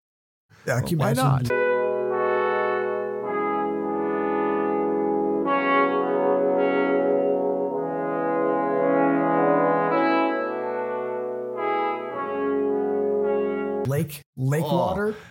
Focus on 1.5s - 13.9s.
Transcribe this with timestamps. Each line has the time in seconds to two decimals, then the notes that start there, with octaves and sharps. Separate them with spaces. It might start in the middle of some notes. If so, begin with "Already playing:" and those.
Already playing: B2 G#3 G#4 B4
2.12 F#4 A4
3.23 F#2 E3 G#3 E4 G#4
3.78 B3 D4
5.45 E2 C#3 F#3 C#4
6.01 B3
6.56 C#4
7.67 E2 C#3 E3 G#3
8.78 C#4
9.34 B3 D4
9.89 B2 A3 C#4 E4
10.45 D4 F#4
11.56 E4 G#4
12.12 F#2 C#3 G#3 C#4
12.67 B3
13.23 C#4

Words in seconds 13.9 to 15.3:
lake lake Oh. water?